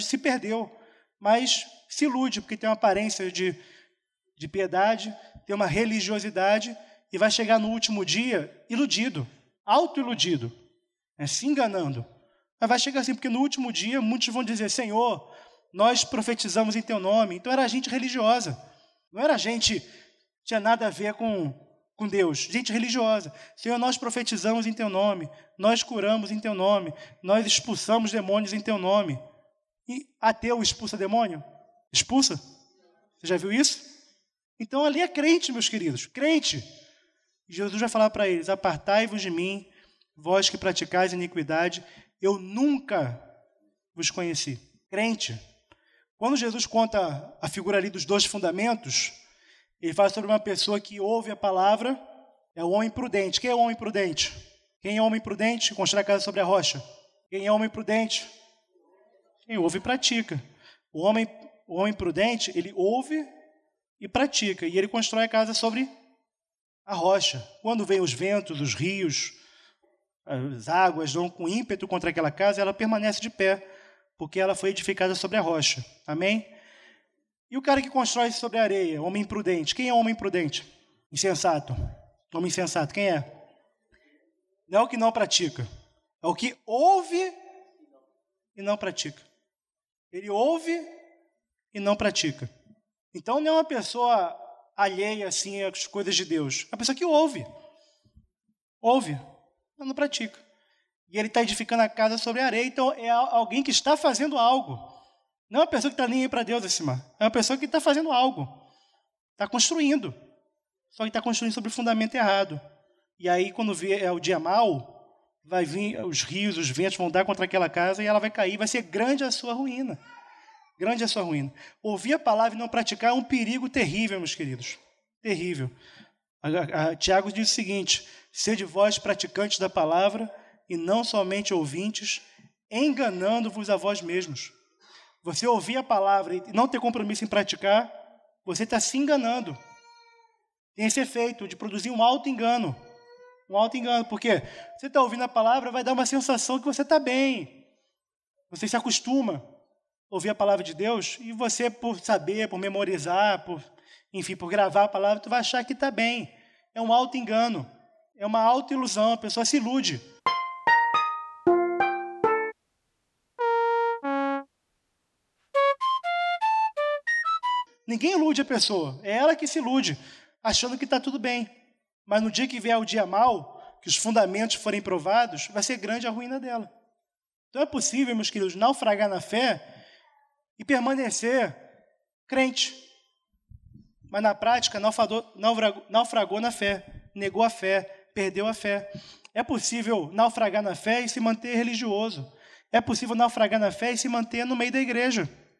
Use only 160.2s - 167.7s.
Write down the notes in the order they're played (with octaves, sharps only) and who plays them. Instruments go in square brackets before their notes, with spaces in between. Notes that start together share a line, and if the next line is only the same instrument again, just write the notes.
[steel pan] C6
A#5
D#6
F4
G5
A4
[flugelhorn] A#4
C#4
[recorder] C#5
C6
F5
A5
D5
A#6
E6
B5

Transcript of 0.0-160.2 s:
se perdeu. Mas se ilude, porque tem uma aparência de, de piedade, tem uma religiosidade, e vai chegar no último dia iludido, auto-iludido, né, se enganando. Mas vai chegar assim, porque no último dia muitos vão dizer: Senhor, nós profetizamos em teu nome. Então era gente religiosa, não era gente tinha nada a ver com com Deus, gente religiosa. Senhor, nós profetizamos em teu nome, nós curamos em teu nome, nós expulsamos demônios em teu nome. E ateu expulsa demônio? Expulsa? Você já viu isso? Então ali é crente, meus queridos, crente. Jesus vai falar para eles: Apartai-vos de mim, vós que praticais iniquidade, eu nunca vos conheci. Crente. Quando Jesus conta a figura ali dos dois fundamentos, ele fala sobre uma pessoa que ouve a palavra, é o homem prudente. Quem é o homem prudente? Quem é homem prudente? Constrói a casa sobre a rocha. Quem é homem prudente? Quem ouve e pratica. O homem, o homem prudente, ele ouve e pratica. E ele constrói a casa sobre a rocha. Quando vem os ventos, os rios, as águas dão com ímpeto contra aquela casa, ela permanece de pé, porque ela foi edificada sobre a rocha. Amém? E o cara que constrói sobre a areia, homem imprudente. Quem é homem imprudente? Insensato. Homem insensato, quem é? Não é o que não pratica. É o que ouve e não pratica. Ele ouve e não pratica. Então não é uma pessoa alheia assim às coisas de Deus. É uma pessoa que ouve. Ouve, mas não pratica. E ele está edificando a casa sobre a areia, então é alguém que está fazendo algo. Não é uma pessoa que está nem aí para Deus acima. É uma pessoa que está fazendo algo. Está construindo. Só que está construindo sobre o fundamento errado. E aí, quando vier é o dia mau, vai vir os rios, os ventos vão dar contra aquela casa e ela vai cair. Vai ser grande a sua ruína. Grande a sua ruína. Ouvir a palavra e não praticar é um perigo terrível, meus queridos. Terrível. A, a, Tiago diz o seguinte: sede vós praticantes da palavra e não somente ouvintes, enganando-vos a vós mesmos. Você ouvir a palavra e não ter compromisso em praticar, você está se enganando. Tem esse efeito de produzir um alto engano. Um alto engano, porque você está ouvindo a palavra, vai dar uma sensação que você está bem. Você se acostuma a ouvir a palavra de Deus e você, por saber, por memorizar, por, enfim, por gravar a palavra, tu vai achar que está bem. É um alto engano. É uma alta ilusão. A pessoa se ilude.